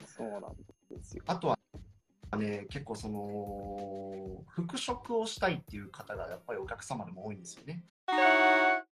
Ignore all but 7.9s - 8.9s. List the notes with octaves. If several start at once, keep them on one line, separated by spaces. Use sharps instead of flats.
D#4 E4 F#4 C#5 F#5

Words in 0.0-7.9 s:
そうなんですよ。あとは、ね、結構その、復職をしたいっていう方がやっぱりお客様でも多いんですよね。